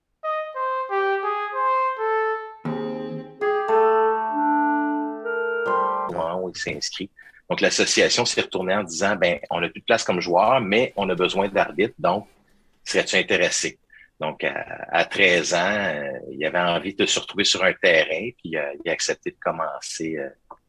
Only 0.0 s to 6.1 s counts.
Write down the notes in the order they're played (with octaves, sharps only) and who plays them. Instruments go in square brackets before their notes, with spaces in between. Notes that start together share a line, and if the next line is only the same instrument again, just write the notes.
[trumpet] D#5
C5
G4
G#4
C5
A4
[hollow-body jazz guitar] D#2 [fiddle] C4 [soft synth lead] G#4
[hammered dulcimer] G4 [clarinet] G#4
[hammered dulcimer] A3 [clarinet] A4
[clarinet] D4
A#4
[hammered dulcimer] G3 C5 C6